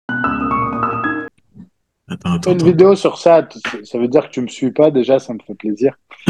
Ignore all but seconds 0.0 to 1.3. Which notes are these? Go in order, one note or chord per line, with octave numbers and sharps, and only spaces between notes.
B2 F#6
C#2 E6
A#3 D#6
C#6
A#2
D#6
A#2 D#6
E6
A#3
D#6
D#4 G#6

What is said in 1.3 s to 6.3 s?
Attends, attends, une vidéo sur ça, ça veut dire que tu me suis pas déjà, ça me fait plaisir.